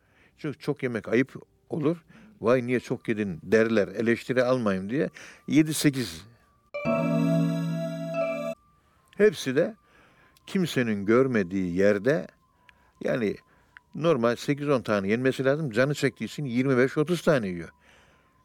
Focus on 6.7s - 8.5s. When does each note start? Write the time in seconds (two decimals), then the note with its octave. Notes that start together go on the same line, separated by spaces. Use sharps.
6.74 D5
6.85 E3 A#3 C#4 E5
8.14 E5
8.21 D5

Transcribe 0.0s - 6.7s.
Çünkü çok yemek ayıp olur. Vay niye çok yedin derler eleştiri almayayım diye. 7-8